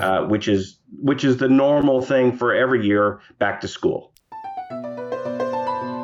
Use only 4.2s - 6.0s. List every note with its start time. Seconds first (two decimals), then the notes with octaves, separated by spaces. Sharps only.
4.32 A5
4.44 G5
4.57 F#5
4.70 B2 E5
4.84 D5
4.97 B4
5.12 C5
5.25 B2 D5
5.40 C5
5.53 A5
5.67 B5
5.81 B2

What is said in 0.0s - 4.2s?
uh, which is which is the normal thing for every year back to school.